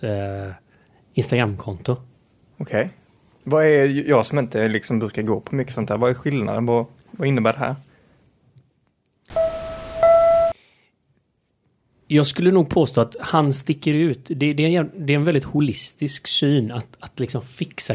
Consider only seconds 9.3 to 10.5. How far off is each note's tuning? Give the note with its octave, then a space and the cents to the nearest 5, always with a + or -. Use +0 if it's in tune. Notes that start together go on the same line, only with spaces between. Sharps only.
E5 -20
E5 +20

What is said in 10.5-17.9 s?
Jag skulle nog påstå att han sticker ut. Det, det, är, en, det är en väldigt holistisk syn att, att liksom fixa